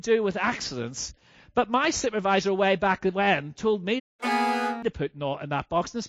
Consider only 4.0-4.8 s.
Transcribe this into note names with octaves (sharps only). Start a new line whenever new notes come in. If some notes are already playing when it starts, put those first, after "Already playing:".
A#3 B3 G#4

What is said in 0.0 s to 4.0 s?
do with accidents, but my supervisor way back when told me